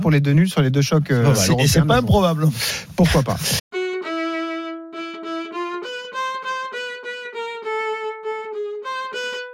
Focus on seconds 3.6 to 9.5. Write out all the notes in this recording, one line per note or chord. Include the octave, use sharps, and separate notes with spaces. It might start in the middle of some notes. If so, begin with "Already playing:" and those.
F#4
E4
E4
E4
F4
B4
C5
C5
B4
B4
A#4
A4
A4
G#4
C5
B4